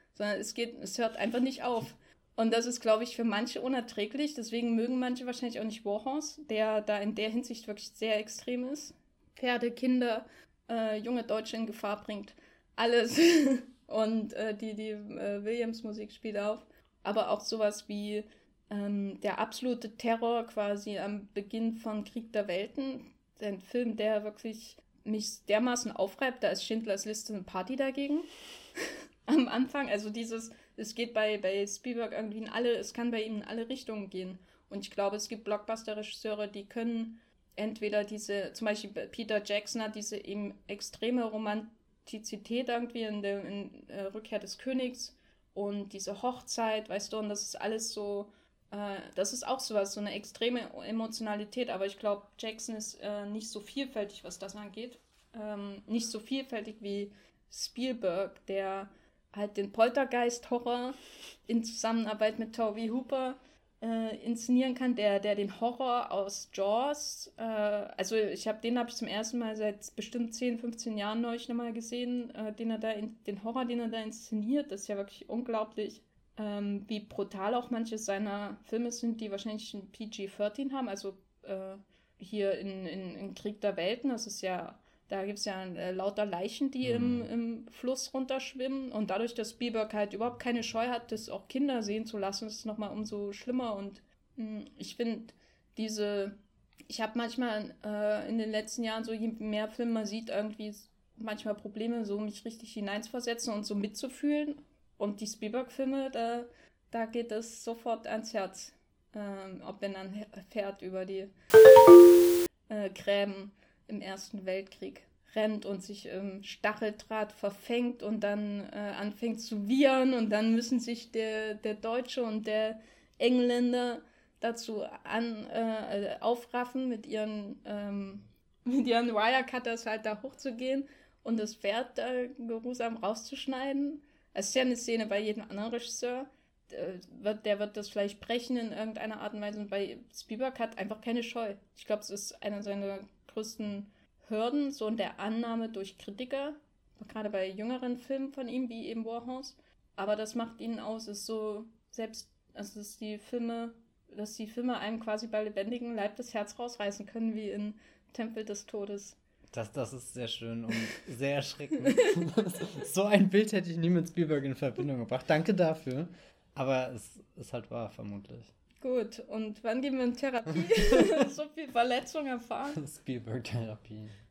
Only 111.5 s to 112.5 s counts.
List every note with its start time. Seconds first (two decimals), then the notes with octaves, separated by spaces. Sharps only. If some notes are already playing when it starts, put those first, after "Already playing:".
111.54 A4
111.65 C5
111.76 A#5
111.87 F4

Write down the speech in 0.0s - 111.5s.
sondern es geht, es hört einfach nicht auf. Und das ist, glaube ich, für manche unerträglich. Deswegen mögen manche wahrscheinlich auch nicht Warhorse, der da in der Hinsicht wirklich sehr extrem ist. Pferde, Kinder, äh, junge Deutsche in Gefahr bringt. Alles. Und äh, die, die äh, Williams-Musik spielt auf. Aber auch sowas wie ähm, der absolute Terror quasi am Beginn von Krieg der Welten. Ein Film, der wirklich mich dermaßen aufreibt. Da ist Schindlers Liste eine Party dagegen. am Anfang. Also dieses, es geht bei, bei Spielberg irgendwie in alle, es kann bei ihm in alle Richtungen gehen. Und ich glaube, es gibt Blockbuster-Regisseure, die können entweder diese, zum Beispiel Peter Jackson hat diese eben extreme Romantizität irgendwie in der in, äh, Rückkehr des Königs und diese Hochzeit, weißt du, und das ist alles so, äh, das ist auch sowas, so eine extreme Emotionalität, aber ich glaube, Jackson ist äh, nicht so vielfältig, was das angeht. Ähm, nicht so vielfältig wie Spielberg, der halt den Poltergeist-Horror in Zusammenarbeit mit Toby Hooper äh, inszenieren kann, der, der den Horror aus Jaws, äh, also ich habe den habe ich zum ersten Mal seit bestimmt 10, 15 Jahren neulich nochmal gesehen, äh, den er da in, den Horror, den er da inszeniert, das ist ja wirklich unglaublich, ähm, wie brutal auch manche seiner Filme sind, die wahrscheinlich ein PG-13 haben, also äh, hier in, in, in Krieg der Welten, das ist ja Da gibt es ja äh, lauter Leichen, die mhm. im, im Fluss runterschwimmen. Und dadurch, dass Spielberg halt überhaupt keine Scheu hat, das auch Kinder sehen zu lassen, ist es nochmal umso schlimmer. Und mh, hm, ich finde diese, ich habe manchmal äh, in den letzten Jahren so, je mehr Filme man sieht, irgendwie manchmal Probleme, so mich richtig hineinzuversetzen und so mitzufühlen. Und die Spielberg-Filme, da, da geht es sofort ans Herz. Ähm, ob wenn dann fährt über die